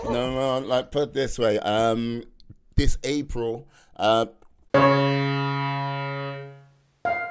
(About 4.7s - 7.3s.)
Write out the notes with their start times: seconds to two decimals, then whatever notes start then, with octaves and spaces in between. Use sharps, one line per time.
4.74 C#3 C#5
7.05 F5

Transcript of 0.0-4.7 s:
no, no, like put it this way. Um, this April, uh,